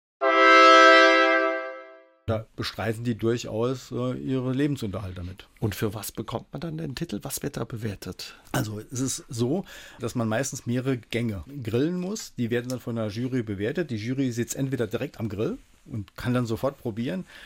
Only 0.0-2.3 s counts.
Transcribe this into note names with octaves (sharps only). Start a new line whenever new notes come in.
E4 G4 C5 E5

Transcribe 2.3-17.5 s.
da bestreiten die durchaus äh, ihre Lebensunterhalt damit. Und für was bekommt man dann den Titel? Was wird da bewertet? Also es ist so, dass man meistens mehrere Gänge grillen muss. Die werden dann von der Jury bewertet. Die Jury sitzt entweder direkt am Grill und kann dann sofort probieren.